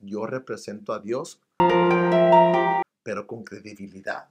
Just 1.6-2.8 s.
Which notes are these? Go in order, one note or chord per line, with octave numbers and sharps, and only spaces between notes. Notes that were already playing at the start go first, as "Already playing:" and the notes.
Already playing: F3 A#5
A#4
G5
E5
A#5
G4